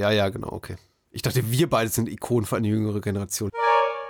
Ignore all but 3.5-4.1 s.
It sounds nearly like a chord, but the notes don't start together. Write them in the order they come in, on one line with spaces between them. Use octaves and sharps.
A#4 D5 G#5 C#5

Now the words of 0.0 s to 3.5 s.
Ja, ja, genau, okay. Ich dachte, wir beide sind Ikonen für eine jüngere Generation.